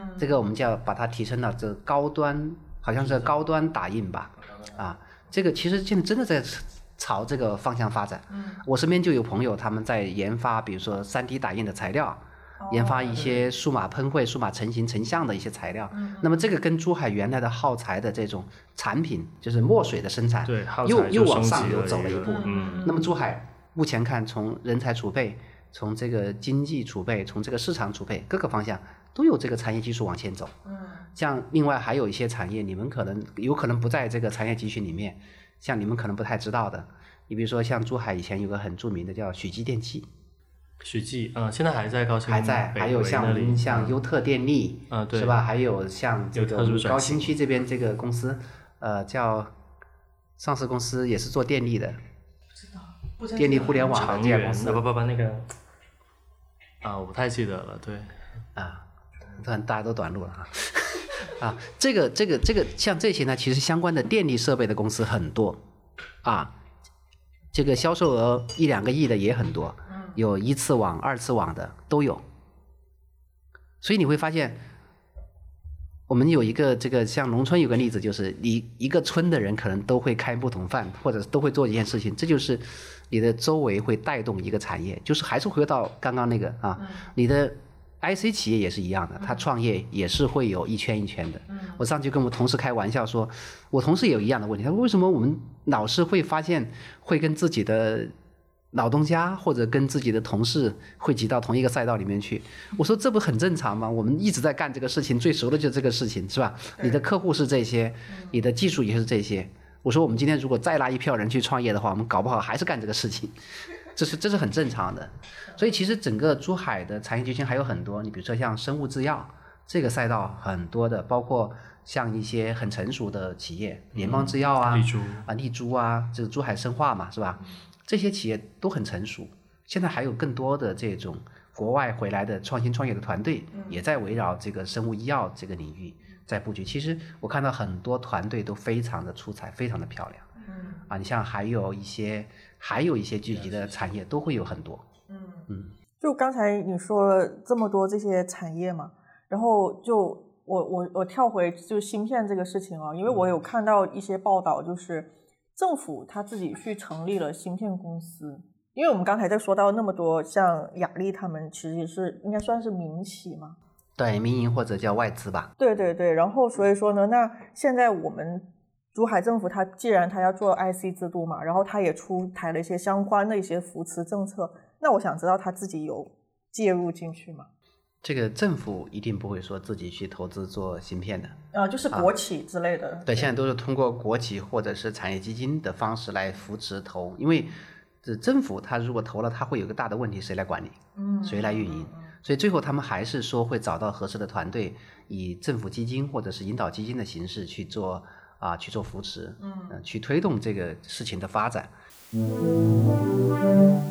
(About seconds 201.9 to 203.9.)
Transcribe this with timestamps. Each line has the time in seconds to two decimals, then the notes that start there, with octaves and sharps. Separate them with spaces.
202.12 A2
202.26 B3
202.40 E3
202.54 A2
202.69 B2
202.84 D4
202.98 G3
203.11 B2
203.26 D4
203.41 G3
203.55 D3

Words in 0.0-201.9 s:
这个我们就要把它提升到这高端，好像是高端打印吧，啊，这个其实现在真的在朝这个方向发展。我身边就有朋友他们在研发，比如说 3D 打印的材料。研发一些数码喷绘、数码成型成像的一些材料，那么这个跟珠海原来的耗材的这种产品，就是墨水的生产，对，又又往上又走了一步。嗯，那么珠海目前看，从人才储备、从这个经济储备、从这个市场储备各个方向，都有这个产业技术往前走。嗯，像另外还有一些产业，你们可能有可能不在这个产业集群里面，像你们可能不太知道的，你比如说像珠海以前有个很著名的叫许继电器。许记，嗯，现在还在高新还在，还有像像优特电力，嗯，对，是吧？还有像这个高新区这边这个公司，呃，叫上市公司也是做电力的，不知道，电力互联网的这家公司，不不不，那个啊，我不太记得了，对，啊，然大家都短路了啊，啊，这个这个这个像这些呢，其实相关的电力设备的公司很多，啊，这个销售额一两个亿的也很多。有一次网、二次网的都有，所以你会发现，我们有一个这个像农村有个例子，就是你一个村的人可能都会开不同饭，或者都会做一件事情，这就是你的周围会带动一个产业，就是还是回到刚刚那个啊，你的 IC 企业也是一样的，他创业也是会有一圈一圈的。我上去跟我同事开玩笑说，我同事也有一样的问题，他说为什么我们老是会发现会跟自己的。老东家或者跟自己的同事汇集到同一个赛道里面去，我说这不很正常吗？我们一直在干这个事情，最熟的就是这个事情，是吧？你的客户是这些，你的技术也是这些。我说我们今天如果再拉一票人去创业的话，我们搞不好还是干这个事情，这是这是很正常的。所以其实整个珠海的产业集群还有很多，你比如说像生物制药这个赛道很多的，包括像一些很成熟的企业，联邦制药啊，丽珠啊，丽珠啊，这个珠海生化嘛，是吧？这些企业都很成熟，现在还有更多的这种国外回来的创新创业的团队，也在围绕这个生物医药这个领域在布局。其实我看到很多团队都非常的出彩，非常的漂亮。嗯，啊，你像还有一些，还有一些聚集的产业都会有很多。嗯嗯，就刚才你说了这么多这些产业嘛，然后就我我我跳回就芯片这个事情啊，因为我有看到一些报道，就是。政府他自己去成立了芯片公司，因为我们刚才在说到那么多，像雅力他们其实也是应该算是民企嘛，对，民营或者叫外资吧。对对对，然后所以说呢，那现在我们 珠海政府它既然它要做 IC 制度嘛，然后它也出台了一些相关的一些扶持政策，那我想知道他自己有介入进去吗？这个政府一定不会说自己去投资做芯片的，啊，就是国企之类的。对，现在都是通过国企或者是产业基金的方式来扶持投，因为这政府他如果投了，他会有个大的问题，谁来管理？嗯，谁来运营？所以最后他们还是说会找到合适的团队，以政府基金或者是引导基金的形式去做啊，去做扶持，嗯，去推动这个事情的发展。